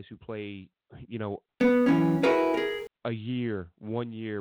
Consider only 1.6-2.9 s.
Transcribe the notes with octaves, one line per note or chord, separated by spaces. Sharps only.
B3
F#2 E3 C#4
E4 F#4 G#4 A#4 B4
G#4 A#4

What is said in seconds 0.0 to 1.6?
who play, you know,